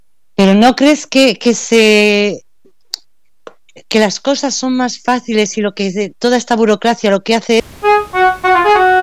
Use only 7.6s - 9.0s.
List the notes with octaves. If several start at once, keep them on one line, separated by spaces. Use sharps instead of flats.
G#4
F#4
F#4
F4
G#4
F#4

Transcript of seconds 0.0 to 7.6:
Pero ¿no crees que, que se que las cosas son más fáciles y lo que toda esta burocracia lo que hace